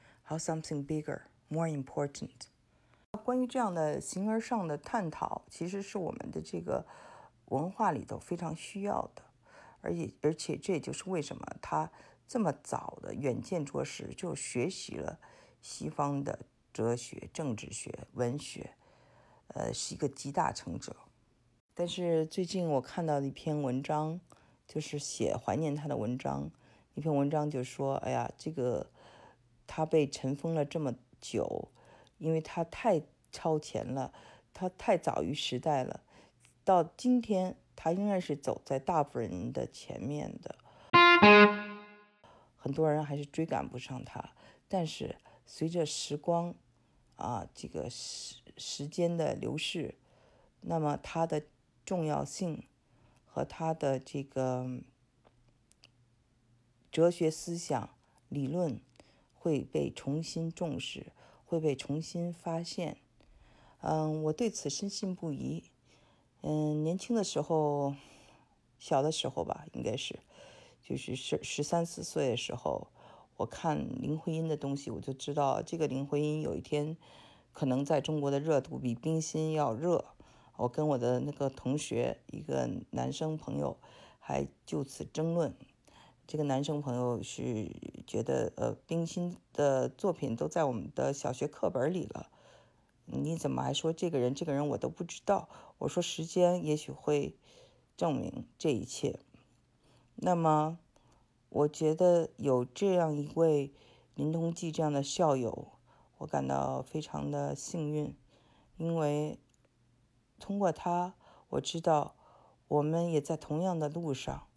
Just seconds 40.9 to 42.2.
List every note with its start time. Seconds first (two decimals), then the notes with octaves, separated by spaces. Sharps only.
40.95 F4
41.23 G#3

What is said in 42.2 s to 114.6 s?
很多人还是追赶不上他。但是随着时光啊，这个时时间的流逝。”那么它的重要性和它的这个哲学思想理论会被重新重视，会被重新发现。嗯，我对此深信不疑。嗯，年轻的时候，小的时候吧，应该是，就是十十三四岁的时候，我看林徽因的东西，我就知道这个林徽因有一天可能在中国的热度比冰心要热。我跟我的那个同学，一个男生朋友，还就此争论。这个男生朋友是觉得，呃，冰心的作品都在我们的小学课本里了，你怎么还说这个人？这个人我都不知道。我说时间也许会证明这一切。那么，我觉得有这样一位林同济这样的校友，我感到非常的幸运，因为通过他，我知道我们也在同样的路上。